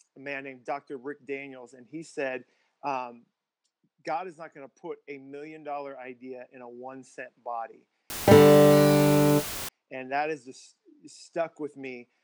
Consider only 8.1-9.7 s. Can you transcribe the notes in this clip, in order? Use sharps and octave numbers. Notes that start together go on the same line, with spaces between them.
D3 G3